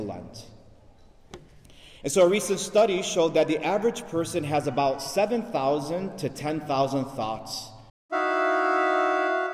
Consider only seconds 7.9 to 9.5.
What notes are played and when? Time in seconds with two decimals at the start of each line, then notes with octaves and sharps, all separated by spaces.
8.12 D#4 E4 F#4 E5 F5